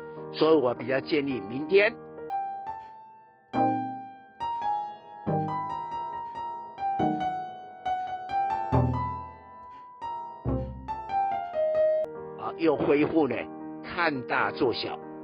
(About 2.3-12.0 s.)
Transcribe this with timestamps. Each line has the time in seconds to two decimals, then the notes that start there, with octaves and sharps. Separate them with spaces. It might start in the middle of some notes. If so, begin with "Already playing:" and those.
Already playing: G5
2.67 A5
3.53 A#2 G3 C4 D#4 G5
4.40 A#5
4.62 G#5
5.26 G#1 G2 D#3 G3 G5
5.48 B5
5.70 A#5
5.91 A#5
6.13 A#5
6.35 A#5
6.78 G5
6.99 G2 D#3 F#3 A3 F#5
7.20 F#5
7.86 F#5
8.07 F#5
8.29 G5
8.50 A5
8.72 E2 B2 G3 C4 A5
8.94 B5
10.02 A#5
10.45 C2 A#2 G3 C4
10.88 A5
11.09 G5
11.32 F5
11.53 D#5
11.75 D#5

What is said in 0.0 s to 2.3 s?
所以我比较建议明天。